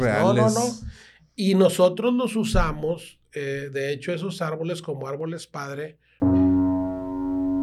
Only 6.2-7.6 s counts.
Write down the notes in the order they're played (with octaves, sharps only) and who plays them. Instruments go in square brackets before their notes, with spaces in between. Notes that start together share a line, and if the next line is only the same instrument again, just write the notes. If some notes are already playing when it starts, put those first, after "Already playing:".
[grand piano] F#2